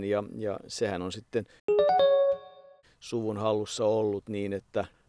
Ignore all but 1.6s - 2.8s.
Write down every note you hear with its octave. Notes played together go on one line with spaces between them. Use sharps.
G#4
D5
F#5
C#5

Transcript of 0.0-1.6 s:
Ja, ja sehän on sitten